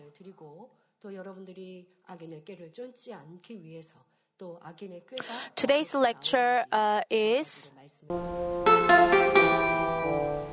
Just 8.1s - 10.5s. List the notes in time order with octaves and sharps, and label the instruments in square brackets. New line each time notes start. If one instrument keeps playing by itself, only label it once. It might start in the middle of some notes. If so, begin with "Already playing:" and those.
Already playing: [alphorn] F3
[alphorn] F3 [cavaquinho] A4
[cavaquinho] F4
G4
[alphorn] E3 [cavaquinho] G4
[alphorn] D3